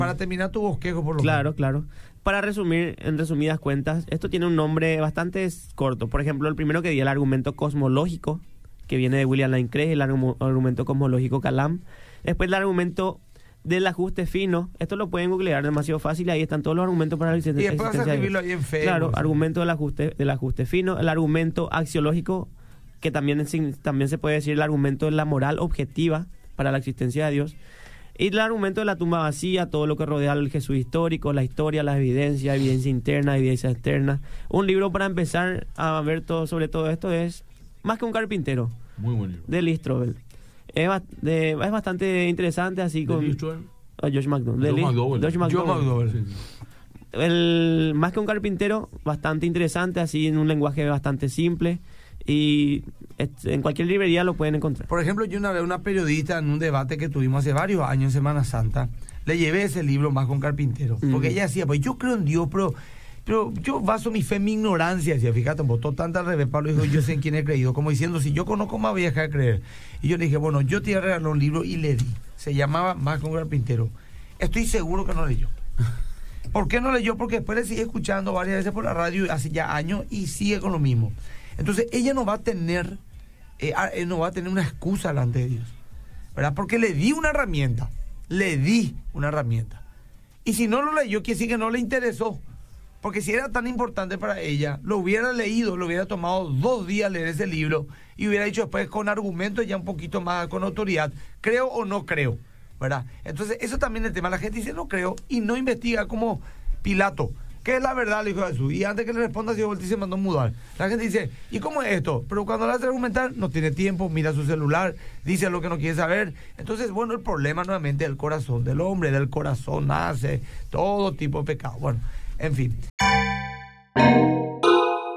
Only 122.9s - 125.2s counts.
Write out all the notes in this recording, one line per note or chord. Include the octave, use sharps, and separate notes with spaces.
C2 G5 B5 A6 C#7
F2 C3 A#3 B3 D#4
F4 G#4 A4 B4 D#6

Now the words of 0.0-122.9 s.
para terminar tu bosquejo por lo Claro, menos. claro. Para resumir, en resumidas cuentas, esto tiene un nombre bastante corto. Por ejemplo, el primero que di, el argumento cosmológico, que viene de William Lane Craig, el argu- argumento cosmológico Calam. Después el argumento del ajuste fino. Esto lo pueden googlear demasiado fácil, ahí están todos los argumentos para la Y existencia después vas a existencia de escribirlo ahí en Facebook. Claro, argumento del ajuste, del ajuste fino, el argumento axiológico, que también, es también se puede decir el argumento de la moral objetiva para la existencia de Dios. Y el argumento de la tumba vacía, todo lo que rodea al Jesús histórico, la historia, la evidencia, evidencia interna, evidencia externa. Un libro para empezar a ver todo sobre todo esto es Más que un carpintero, Muy buen libro. de Lee Strobel. Es, ba- de- es bastante interesante así con... ¿De Lee Strobel? Ah, Josh McDowell. De Joe Lee- McDowell. Josh McDowell. McDowell. Sí, sí. El, más que un carpintero, bastante interesante, así en un lenguaje bastante simple. Y en cualquier librería lo pueden encontrar. Por ejemplo, yo una vez una periodista en un debate que tuvimos hace varios años en Semana Santa, le llevé ese libro más con carpintero. Porque ella decía, pues yo creo en Dios, pero, pero yo baso mi fe en mi ignorancia. Decía, fíjate, votó tanto al revés. Pablo dijo, yo sé en quién he creído. Como diciendo, si yo conozco más, voy a dejar de creer. Y yo le dije, bueno, yo te voy a regalar un libro y le di. Se llamaba Más con carpintero. Estoy seguro que no leyó. ¿Por qué no leyó? Porque después le sigue escuchando varias veces por la radio hace ya años y sigue con lo mismo. Entonces ella no va a tener, eh, eh, no va a tener una excusa delante de Dios. ¿Verdad? Porque le di una herramienta. Le di una herramienta. Y si no lo leyó, quiere decir que no le interesó. Porque si era tan importante para ella, lo hubiera leído, lo hubiera tomado dos días leer ese libro y hubiera dicho después con argumentos ya un poquito más con autoridad, creo o no creo, ¿verdad? Entonces, eso también es el tema. La gente dice no creo y no investiga como Pilato. ¿Qué es la verdad? Le dijo Jesús. Y antes que le responda, dio vuelta y se mandó a mudar. La gente dice, ¿y cómo es esto? Pero cuando le hace argumentar, no tiene tiempo, mira su celular, dice lo que no quiere saber. Entonces, bueno, el problema nuevamente del corazón del hombre, del corazón nace todo tipo de pecado. Bueno, en fin.